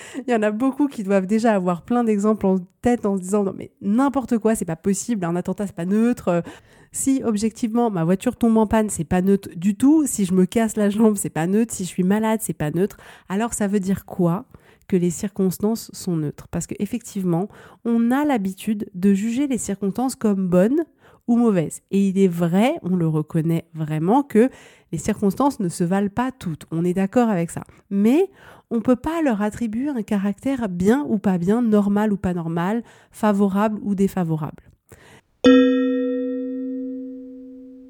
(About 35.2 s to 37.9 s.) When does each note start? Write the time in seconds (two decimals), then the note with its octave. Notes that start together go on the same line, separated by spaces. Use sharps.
35.44 C4 B4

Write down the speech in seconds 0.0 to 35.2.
il y en a beaucoup qui doivent déjà avoir plein d'exemples en tête en se disant non mais n'importe quoi, c'est pas possible, un attentat c'est pas neutre. Si objectivement ma voiture tombe en panne, c'est pas neutre du tout. Si je me casse la jambe, c'est pas neutre. Si je suis malade, c'est pas neutre. Alors ça veut dire quoi que les circonstances sont neutres? Parce qu'effectivement, on a l'habitude de juger les circonstances comme bonnes ou mauvaises. Et il est vrai, on le reconnaît vraiment, que les circonstances ne se valent pas toutes. On est d'accord avec ça. Mais on ne peut pas leur attribuer un caractère bien ou pas bien, normal ou pas normal, favorable ou défavorable.